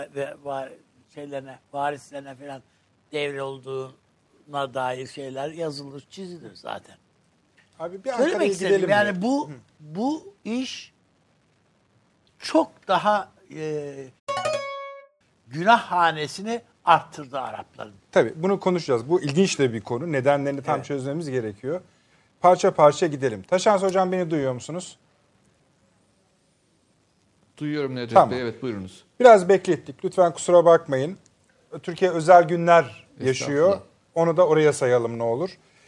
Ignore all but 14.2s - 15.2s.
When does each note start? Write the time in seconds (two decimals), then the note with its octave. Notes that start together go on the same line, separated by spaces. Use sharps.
14.28 C#5
14.37 F#5
14.45 D#5
14.53 C#5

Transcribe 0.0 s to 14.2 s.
ve, ve şeylerine, varislerine falan devre olduğuna dair şeyler yazılır, çizilir zaten. Abi bir Söylemek istedim. mi? Yani bu bu iş çok daha e,